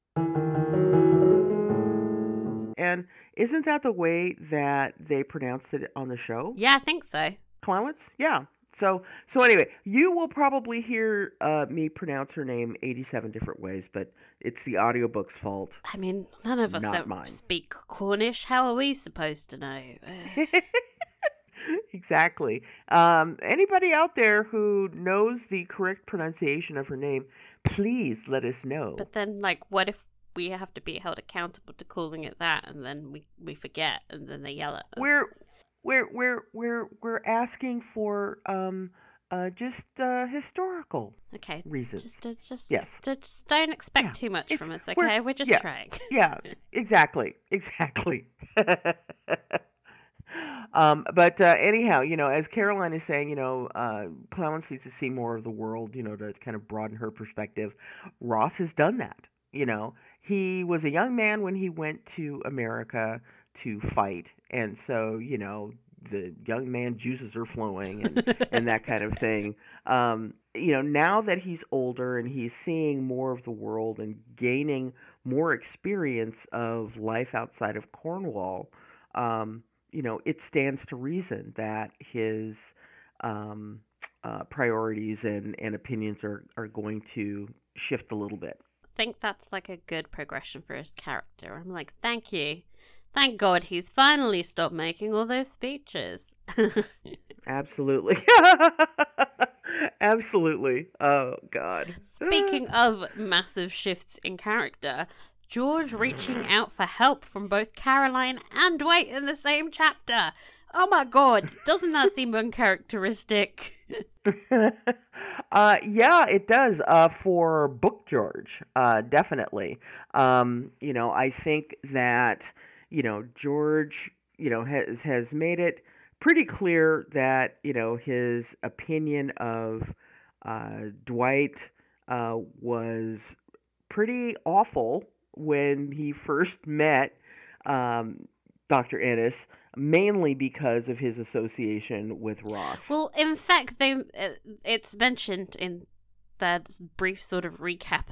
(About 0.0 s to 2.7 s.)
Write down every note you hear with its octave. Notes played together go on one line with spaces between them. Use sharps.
E3
D#3
D#3
F#3
E3
E3
F#3
G#3
G#3
A2
A2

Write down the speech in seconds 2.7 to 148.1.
And isn't that the way that they pronounced it on the show? Yeah, I think so. Clowance? Yeah. So so anyway, you will probably hear uh, me pronounce her name 87 different ways, but it's the audiobook's fault. I mean, none of us mine. speak Cornish. How are we supposed to know? Exactly. Um, anybody out there who knows the correct pronunciation of her name, please let us know. But then, like, what if we have to be held accountable to calling it that, and then we we forget, and then they yell at us? We're we're we're we're we're asking for um uh just uh historical okay. reasons. Just, uh, just, Yes. just, don't expect Yeah, too much it's- from us, we're- okay? We're, just yeah. trying. yeah, exactly, exactly. um, but uh, anyhow, you know, as Caroline is saying, you know, uh, Clarence needs to see more of the world, you know, to kind of broaden her perspective. Ross has done that. You know, he was a young man when he went to America to fight, and so you know, the young man juices are flowing and and that kind of thing. Um, you know, now that he's older and he's seeing more of the world and gaining more experience of life outside of Cornwall, um, you know, it stands to reason that his um, uh, priorities and, and opinions are, are going to shift a little bit. Think that's like a good progression for his character. I'm like, thank you. Thank God he's finally stopped making all those speeches. Absolutely. Absolutely. Oh, God. Speaking of massive shifts in character, George reaching out for help from both Caroline and Dwight in the same chapter. Oh my god, doesn't that seem uncharacteristic? uh, yeah, it does. Uh, for Book George, uh, definitely. Um, you know, I think that you know George, you know, has has made it pretty clear that you know his opinion of uh, Dwight uh, was pretty awful when he first met um, Dr. Enys, mainly because of his association with Ross. Well, in fact, they uh, it's mentioned in that brief sort of recap